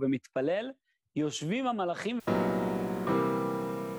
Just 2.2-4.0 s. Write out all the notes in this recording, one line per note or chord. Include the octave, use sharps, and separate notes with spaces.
C2 A#2 F#3 B3 D#4
C3 E3 G3 A#3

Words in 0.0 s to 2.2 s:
ומתפלל, יושבים המלאכים